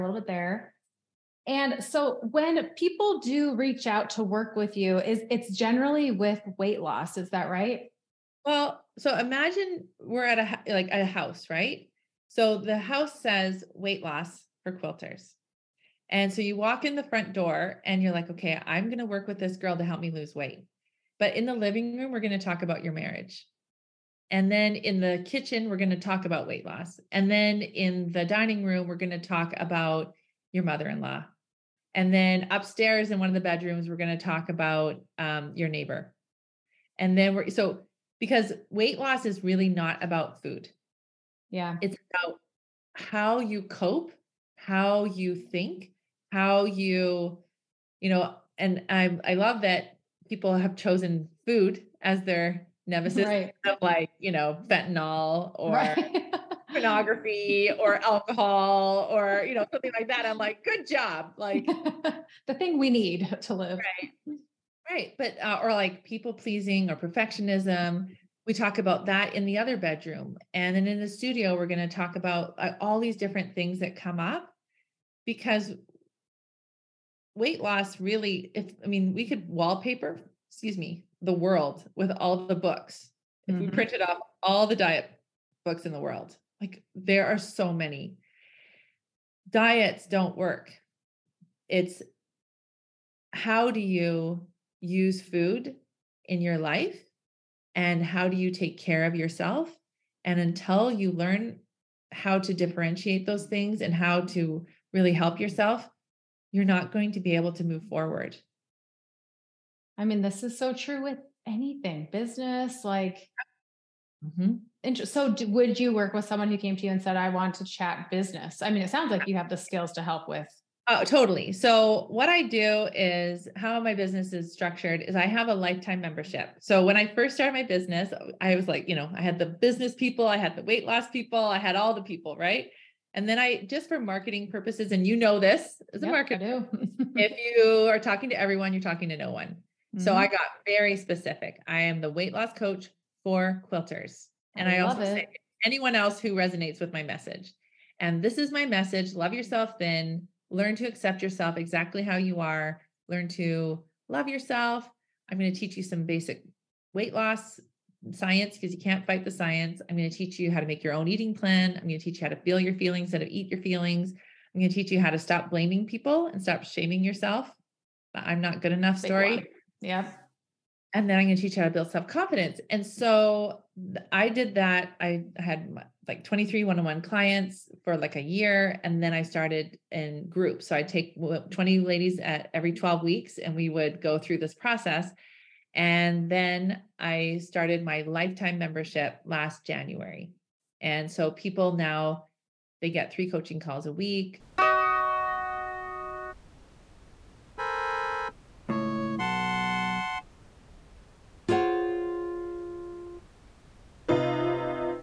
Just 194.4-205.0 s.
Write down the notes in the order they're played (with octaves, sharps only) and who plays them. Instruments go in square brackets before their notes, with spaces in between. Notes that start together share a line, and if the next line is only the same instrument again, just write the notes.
[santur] F#4 D#5
[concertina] A4 A#4 C5 G#5 B5
[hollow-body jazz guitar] C#2 A2 [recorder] C#5
[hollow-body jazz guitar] B1 [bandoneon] F#5 C6 [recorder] A5
[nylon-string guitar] F4 G#4 C5 C#5 F#5
[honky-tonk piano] C3 D#4 F4 B4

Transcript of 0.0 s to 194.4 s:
little bit there. And so when people do reach out to work with you, is it's generally with weight loss, is that right? Well, so imagine we're at a like a house, right? So the house says weight loss for quilters. And so you walk in the front door and you're like, okay, I'm going to work with this girl to help me lose weight. But in the living room, we're going to talk about your marriage. And then in the kitchen, we're going to talk about weight loss. And then in the dining room, we're going to talk about your mother-in-law. And then upstairs in one of the bedrooms, we're going to talk about um, your neighbor. And then we're so because weight loss is really not about food. Yeah. It's about how you cope, how you think, how you, you know, and I I love that people have chosen food as their nemesis right. of like, you know, fentanyl or right pornography or alcohol or you know something like that. I'm like good job. Like the thing we need to live. Right. Right. But uh, or like people pleasing or perfectionism. We talk about that in the other bedroom. And then in the studio we're going to talk about uh, all these different things that come up because weight loss really if i mean we could wallpaper excuse me the world with all the books. If mm-hmm. we printed off all the diet books in the world like there are so many. Diets don't work. It's how do you use food in your life and how do you take care of yourself? And until you learn how to differentiate those things and how to really help yourself, you're not going to be able to move forward. I mean, this is so true with anything, business, like Mm-hmm. So, would you work with someone who came to you and said, "I want to chat business"? I mean, it sounds like you have the skills to help with. Oh, totally. So, what I do is how my business is structured is I have a lifetime membership. So, when I first started my business, I was like, you know, I had the business people, I had the weight loss people, I had all the people, right? And then I just for marketing purposes, and you know this as a yep, marketer, if you are talking to everyone, you're talking to no one. Mm-hmm. So I got very specific. I am the weight loss coach for quilters. And I, I also it. say anyone else who resonates with my message. And this is my message love yourself thin, learn to accept yourself exactly how you are, learn to love yourself. I'm going to teach you some basic weight loss science because you can't fight the science. I'm going to teach you how to make your own eating plan. I'm going to teach you how to feel your feelings, how to eat your feelings. I'm going to teach you how to stop blaming people and stop shaming yourself. I'm not good enough story. Yeah. And then I'm going to teach you how to build self confidence. And so I did that. I had like 23 one on one clients for like a year. And then I started in groups. So I take 20 ladies at every 12 weeks and we would go through this process. And then I started my lifetime membership last January. And so people now they get three coaching calls a week.